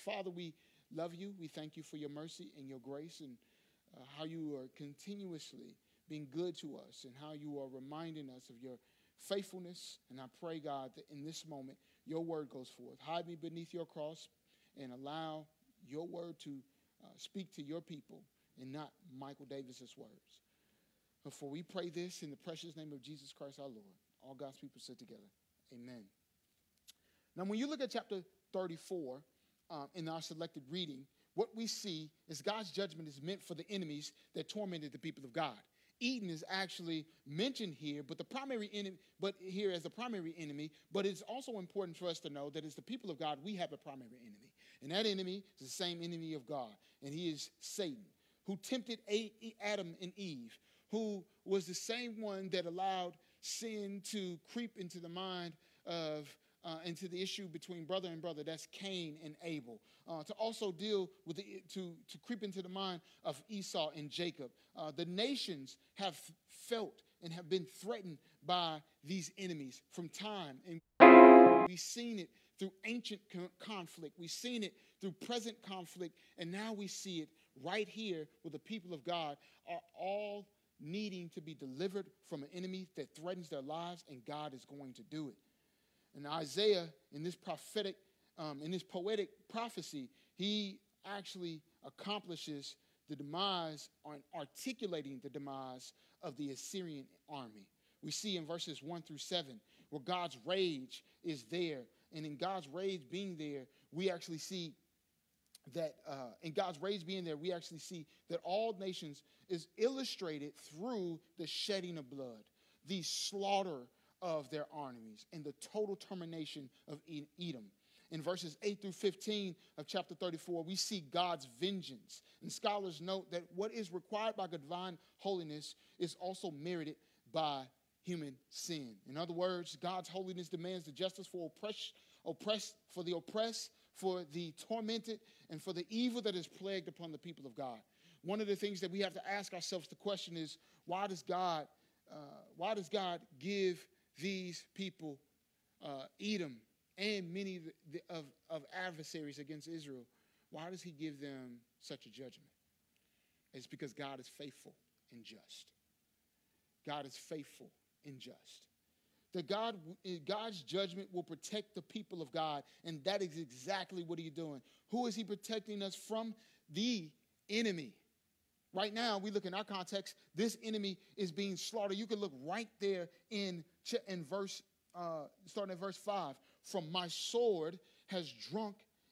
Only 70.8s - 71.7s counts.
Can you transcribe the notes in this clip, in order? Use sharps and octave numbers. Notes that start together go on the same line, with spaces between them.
C4 C#4 E4 F4 G#4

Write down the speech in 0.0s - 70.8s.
Father, we love you. We thank you for your mercy and your grace and uh, how you are continuously being good to us and how you are reminding us of your faithfulness. And I pray, God, that in this moment, your word goes forth. Hide me beneath your cross and allow your word to uh, speak to your people and not Michael Davis's words. For we pray this in the precious name of Jesus Christ our Lord. All God's people sit together. Amen. Now, when you look at chapter 34 um, in our selected reading, what we see is God's judgment is meant for the enemies that tormented the people of God. Edom is actually mentioned here, but the primary enemy, but here as the primary enemy. But it's also important for us to know that as the people of God, we have a primary enemy, and that enemy is the same enemy of God, and he is Satan, who tempted Adam and Eve, who was the same one that allowed sin to creep into the mind of uh, into the issue between brother and brother. That's Cain and Abel. Uh, to also deal with the, to, to creep into the mind of Esau and Jacob. Uh, the nations have felt and have been threatened by these enemies from time, and